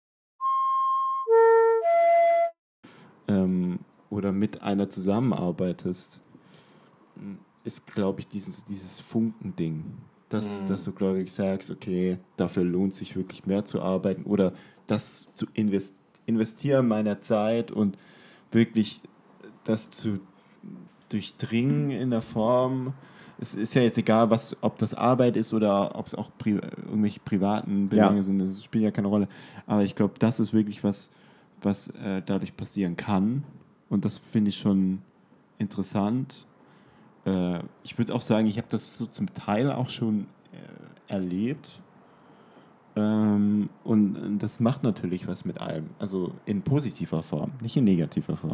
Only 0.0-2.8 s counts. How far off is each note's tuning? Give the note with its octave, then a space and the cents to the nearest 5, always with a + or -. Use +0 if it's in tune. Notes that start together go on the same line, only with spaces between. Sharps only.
C6 +35
A#4 -45
E5 +45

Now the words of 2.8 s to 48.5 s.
ähm, oder mit einer zusammenarbeitest, ist, glaube ich, dieses, dieses Funkending. Dass, Mhm. dass du, glaube ich, sagst, okay, dafür lohnt sich wirklich mehr zu arbeiten oder das zu invest investieren meiner Zeit und wirklich das zu durchdringen in der Form. Es ist ja jetzt egal, was, ob das Arbeit ist oder ob es auch pri irgendwelche privaten Belange Ja. sind, das spielt ja keine Rolle. Aber ich glaube, das ist wirklich was, was äh, dadurch passieren kann. Und das finde ich schon interessant. Äh, ich würde auch sagen, ich habe das so zum Teil auch schon äh, erlebt. Ähm, und äh, das macht natürlich was mit einem. Also in positiver Form, nicht in negativer Form.